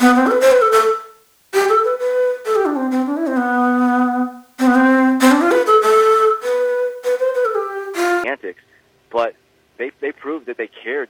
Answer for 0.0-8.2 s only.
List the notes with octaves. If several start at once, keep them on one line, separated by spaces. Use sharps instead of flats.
B3
C4
A4
B4
C5
B4
A4
A4
G4
A4
B4
B4
A4
G4
D4
C4
C4
D4
E4
C4
B3
C4
B3
C4
C4
D4
F4
B4
A4
A4
B4
B4
C5
B4
A4
G4
F4